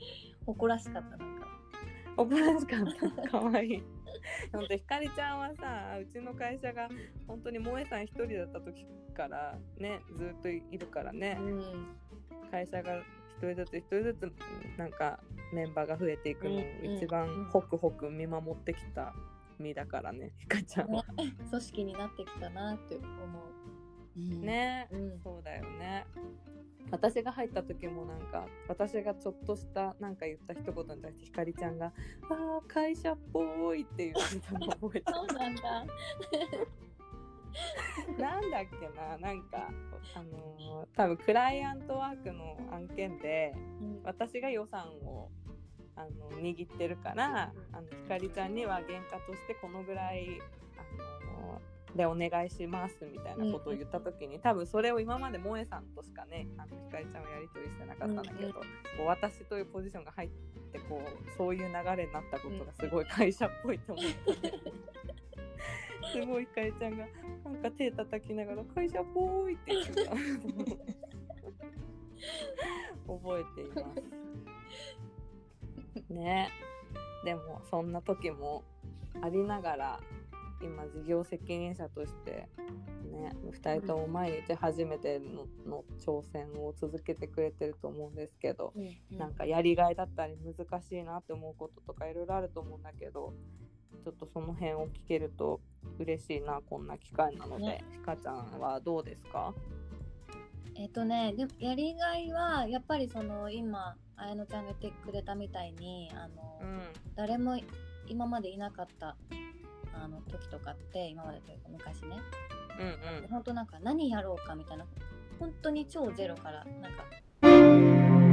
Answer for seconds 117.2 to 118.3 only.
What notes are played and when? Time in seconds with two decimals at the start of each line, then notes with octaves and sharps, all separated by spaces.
117.44 C3 F3 D4 F4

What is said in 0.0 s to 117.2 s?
誇らしかったなんか。怒らしかった。かわいい。ほんと、ひかりちゃんはさ、うちの会社が本当に萌えさん一人だった時からね、ずっといるからね、ん。会社が一人ずつ一人ずつなんかメンバーが増えていくのをうん一番ホクホク見守ってきた身だからね、ひかちゃんは。組織になってきたなって思うんね、うんそうだよね。私が入った時もなんか私がちょっとしたなんか言った一言に対してひかりちゃんが「あー会社っぽい」って言ってたの覚えてう。そうなんだ。なんだっけななんかあのー多分クライアントワークの案件でうん私が予算をあの握ってるからあのひかりちゃんには原価としてこのぐらいあのーでお願いしますみたいなことを言った時に、多分それを今まで萌えさんとしかねあのひかりちゃんはやり取りしてなかったんだけど、こう私というポジションが入ってこうそういう流れになったことがすごい会社っぽいと思ったね。すごいひかりちゃんがなんか手叩きながら会社っぽいって言ってた覚えています。ね。でもそんな時もありながら今事業責任者として ね2人とも毎日初めてのの挑戦を続けてくれてると思うんですけど、う んなんかやりがいだったり難しいなって思うこととかいろいろあると思うんだけどちょっとその辺を聞けると嬉しいなこんな機会なので、ね。ひかちゃんはどうですか？えっとねでもやりがいはやっぱりその今綾乃ちゃんが言ってくれたみたいにあの、うん。誰も今までいなかったあの時とかって今までというか昔ね。うん本当なんか何やろうかみたいな。本当に超ゼロからなんか